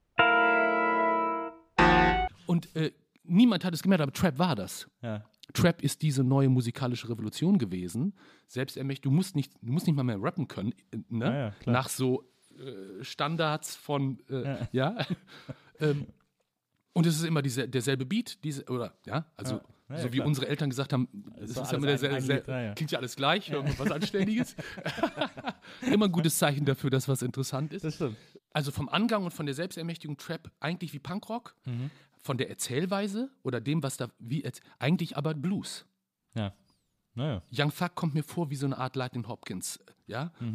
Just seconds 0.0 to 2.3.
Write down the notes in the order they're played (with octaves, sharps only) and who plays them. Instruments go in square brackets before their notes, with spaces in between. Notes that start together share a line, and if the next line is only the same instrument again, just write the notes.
[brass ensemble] B1 A3 E5 [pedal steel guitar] E4 A#4 F5
[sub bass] G#1 [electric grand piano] D#2 F3 A5 [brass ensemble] F#4 G4 F#5